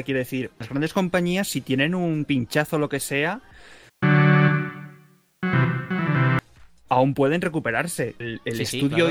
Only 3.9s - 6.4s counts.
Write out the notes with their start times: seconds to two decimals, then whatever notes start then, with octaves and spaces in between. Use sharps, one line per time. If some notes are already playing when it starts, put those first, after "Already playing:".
4.02 D3 F#3
5.43 F#3
5.53 C3 E3
5.90 F#3
5.99 E3
6.07 D3
6.15 C3 E3